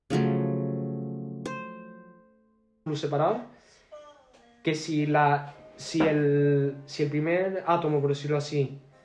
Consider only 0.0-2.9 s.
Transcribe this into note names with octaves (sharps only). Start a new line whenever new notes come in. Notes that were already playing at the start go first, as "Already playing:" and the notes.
C#3 F3 F#3 A3
C5